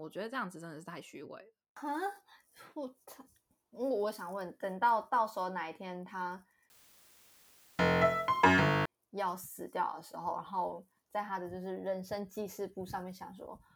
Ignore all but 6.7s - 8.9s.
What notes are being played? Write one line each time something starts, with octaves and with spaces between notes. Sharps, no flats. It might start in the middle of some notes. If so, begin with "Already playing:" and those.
F1
E5
C6
F#2
G1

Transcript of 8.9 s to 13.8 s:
要死掉的时候，然后在他的就是人生记事簿上面想说